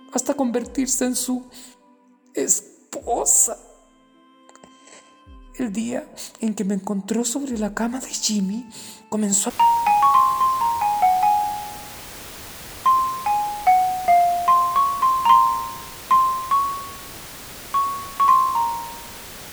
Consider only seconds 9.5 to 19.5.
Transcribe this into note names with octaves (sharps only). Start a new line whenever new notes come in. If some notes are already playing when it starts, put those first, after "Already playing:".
A#5
G#5
C#6
C6
C6
A#5
G#5
F#5
G#5
C6
G#5
F#5
F5
C6
C#6
C6
A#5
C6
C6
C#6
C#6
C#6
C6
A#5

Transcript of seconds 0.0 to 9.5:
hasta convertirse en su esposa. El día en que me encontró sobre la cama de Jimmy, comenzó